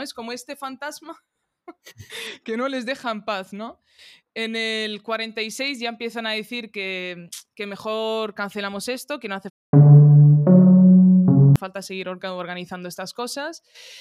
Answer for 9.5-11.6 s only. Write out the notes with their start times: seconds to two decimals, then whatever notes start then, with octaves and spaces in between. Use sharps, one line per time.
9.73 D3
10.47 F#3
11.28 C#3